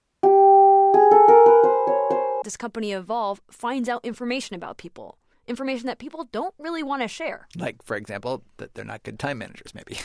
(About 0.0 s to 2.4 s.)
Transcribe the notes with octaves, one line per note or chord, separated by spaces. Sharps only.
G4
G#4
A4
A#4
B4
C5
C#5
C5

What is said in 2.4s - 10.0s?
this company Evolv finds out information about people. Information that people don't really want to share. Like, for example, that they're not good time managers, maybe.